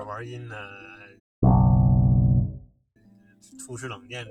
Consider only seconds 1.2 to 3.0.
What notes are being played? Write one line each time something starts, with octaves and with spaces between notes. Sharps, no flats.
F#1 B1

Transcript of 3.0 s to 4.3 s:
突施冷箭。